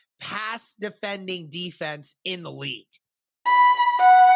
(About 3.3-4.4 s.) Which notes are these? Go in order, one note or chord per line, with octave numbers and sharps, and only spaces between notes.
B5
F#5